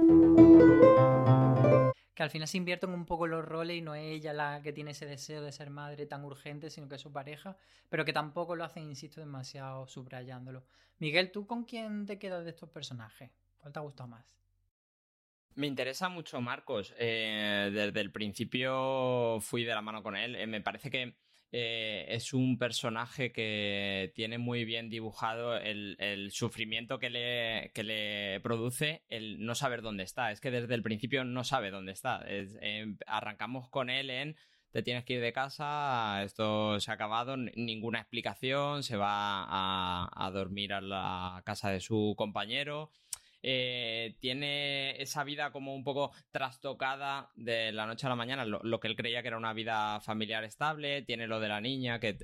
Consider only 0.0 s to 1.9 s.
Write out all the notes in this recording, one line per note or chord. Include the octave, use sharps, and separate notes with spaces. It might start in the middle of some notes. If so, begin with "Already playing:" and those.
Already playing: E4
E2
E2
E2 E4
E2
B4
D3
D2 C5
C3
D2
C3
D2
C3
D5
C5